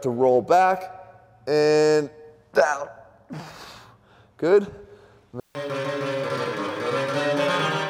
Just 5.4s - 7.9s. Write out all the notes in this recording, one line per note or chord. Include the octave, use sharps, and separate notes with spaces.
C#3
C3
C#3
C3
A#2
C3
A#2
G#2
G2
G#2
A#2
C3
C3
C#3
C#3 F3
F3 G#3
D#3 G3
D#3 G3